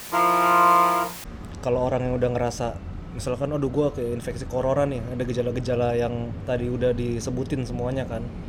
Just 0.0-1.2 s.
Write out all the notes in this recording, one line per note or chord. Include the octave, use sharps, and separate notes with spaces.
F3 E4 F4 A#4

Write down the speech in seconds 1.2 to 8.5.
kalau orang yang udah ngerasa misalkan aduh gua ke infeksi corona nih, ada gejala-gejala yang tadi udah disebutin semuanya kan.